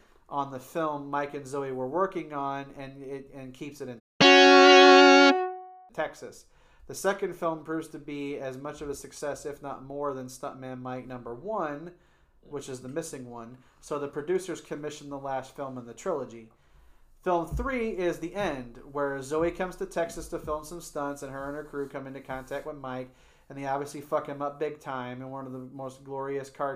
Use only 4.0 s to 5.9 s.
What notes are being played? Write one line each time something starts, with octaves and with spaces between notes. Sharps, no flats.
C#4 F#4